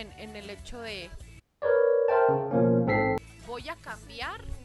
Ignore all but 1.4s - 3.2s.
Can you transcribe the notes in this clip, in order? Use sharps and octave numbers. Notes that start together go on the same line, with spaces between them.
A#4 B4 C#5 D5
A#4 C5 E5 G5 A5
C#3
B2 F3 A#3 C#4
A1 G#2 C4 A4 B6 C7